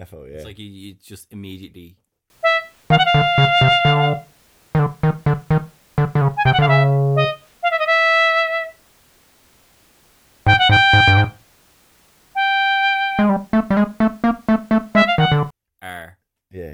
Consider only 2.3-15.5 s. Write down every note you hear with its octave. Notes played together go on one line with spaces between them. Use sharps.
E5
D#3 F5
F#5
F5
D3
C#3
C3
D3
D#3
D3
D#3
D3
D#3
D3
D3
C#3
G#5
C3 G5
F#5
D3 F5
C#3 E5
D#5
F5
E5
D#5
E5
G#2 G5
F#5
G#2 G5
G#2
G2
G#2
G5
G#3
G3
A3
G3
G#3
A3
A#3
A3
A3
G#3 E5
F5
D#3 F#5
D3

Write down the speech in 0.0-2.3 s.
definitely. Yeah, It's like you, you just immediately